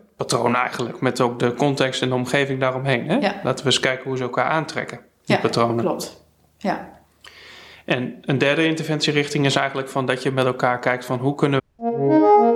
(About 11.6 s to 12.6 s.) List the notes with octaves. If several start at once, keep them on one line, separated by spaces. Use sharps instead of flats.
A#3
C#3
D#4
G#4
A#3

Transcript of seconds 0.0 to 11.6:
patroon eigenlijk, met ook de context en de omgeving daaromheen. Hè? Ja. Laten we eens kijken hoe ze elkaar aantrekken, die Ja, patronen. Klopt. Ja. En een derde interventierichting is eigenlijk van dat je met elkaar kijkt van hoe kunnen